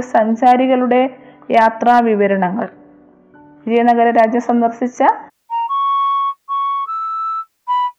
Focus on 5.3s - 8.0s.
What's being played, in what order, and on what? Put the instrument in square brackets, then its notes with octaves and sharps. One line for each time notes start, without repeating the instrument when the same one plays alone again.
[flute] A#5
C#6
C#6
E6
B5